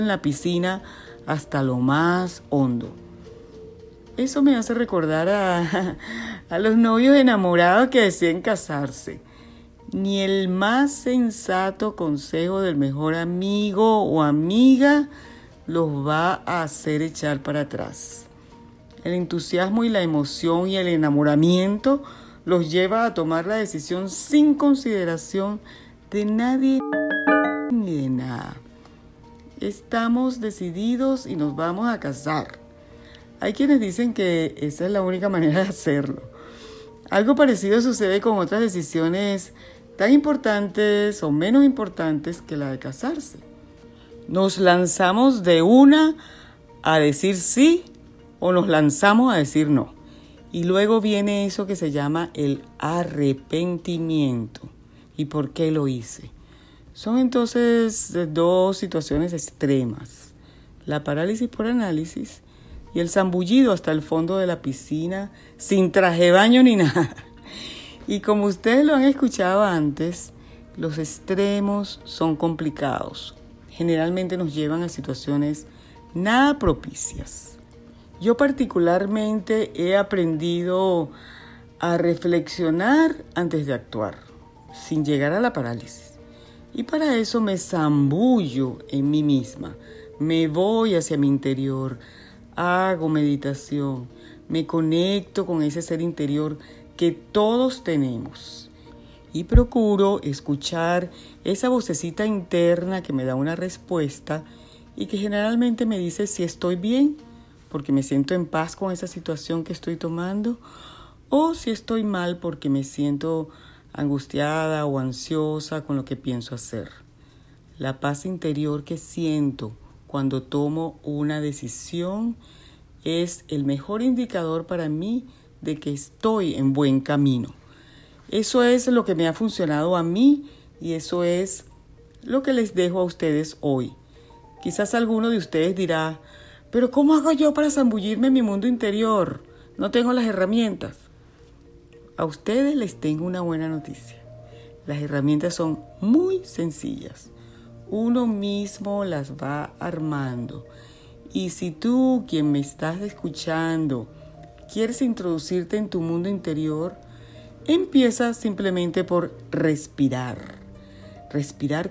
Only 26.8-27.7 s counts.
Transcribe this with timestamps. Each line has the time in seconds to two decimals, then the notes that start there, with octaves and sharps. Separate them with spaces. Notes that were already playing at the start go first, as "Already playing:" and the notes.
Already playing: D4 A4
26.93 D#5
27.10 D5
27.27 D4 A4 C5 D#5
27.44 F5